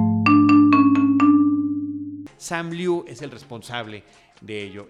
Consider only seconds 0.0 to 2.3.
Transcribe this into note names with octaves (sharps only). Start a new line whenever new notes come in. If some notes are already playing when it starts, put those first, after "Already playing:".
Already playing: G#2 F3 A3
D4
D4
C#4
C#4
D4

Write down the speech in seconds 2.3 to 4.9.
Sam Liu es el responsable de ello.